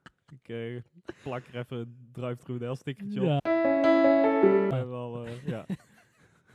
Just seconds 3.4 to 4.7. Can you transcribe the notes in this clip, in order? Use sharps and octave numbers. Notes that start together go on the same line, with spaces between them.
E4
C#4
E4
C#4
A4
G3